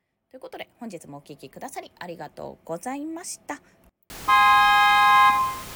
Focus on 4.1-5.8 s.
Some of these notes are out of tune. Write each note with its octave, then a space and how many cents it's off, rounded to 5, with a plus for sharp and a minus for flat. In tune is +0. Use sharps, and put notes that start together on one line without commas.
G#5 -25 C6 +0 D#6 +15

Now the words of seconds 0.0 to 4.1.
ということで本日もお聴きくださりありがとうございました。